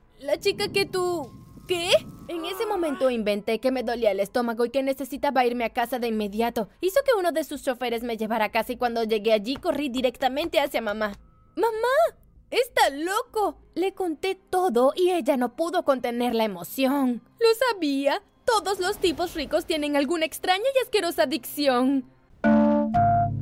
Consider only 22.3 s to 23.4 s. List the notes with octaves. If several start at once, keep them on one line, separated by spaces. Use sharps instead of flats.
A3 D4
G#1 C#3 F5